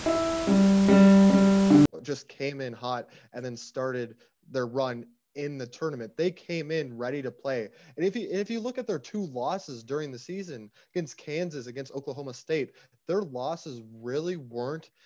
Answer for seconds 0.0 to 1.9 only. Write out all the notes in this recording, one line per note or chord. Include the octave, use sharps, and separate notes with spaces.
E4
G3
G3
G3
D3